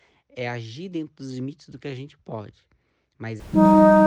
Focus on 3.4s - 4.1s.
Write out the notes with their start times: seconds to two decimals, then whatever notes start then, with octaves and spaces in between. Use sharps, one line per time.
3.53 F3 G3 D#4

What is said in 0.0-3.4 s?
É agir dentro dos limites do que a gente pode, mas